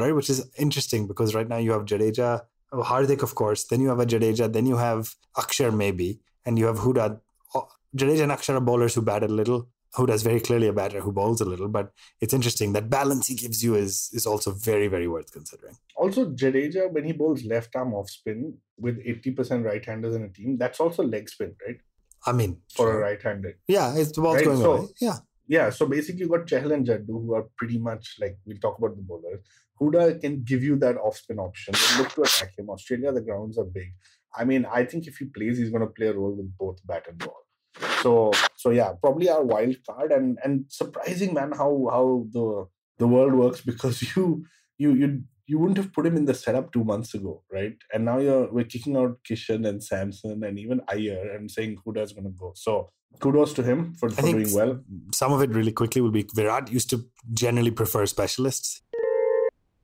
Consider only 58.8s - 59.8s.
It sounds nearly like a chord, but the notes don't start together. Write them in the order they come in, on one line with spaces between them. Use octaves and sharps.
A#4 A4 C5